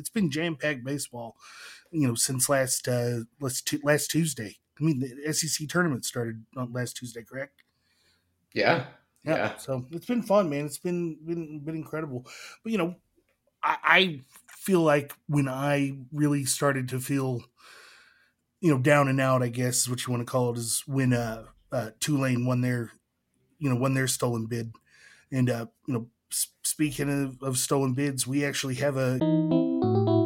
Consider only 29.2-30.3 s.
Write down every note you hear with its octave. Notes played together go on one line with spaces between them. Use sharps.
E3 D#4
C4 E4
A2 F#4
G4
E4 F#4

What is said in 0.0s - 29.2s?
it's been jam packed baseball. You know, since last uh, last last Tuesday. I mean, the SEC tournament started on last Tuesday, correct? Yeah. Yeah. Yeah. So it's been fun, man. It's been been been incredible. But you know, I, I feel like when I really started to feel, you know, down and out, I guess is what you want to call it, is when uh, uh Tulane won their, you know, won their stolen bid, and uh, you know, speaking of, of stolen bids, we actually have a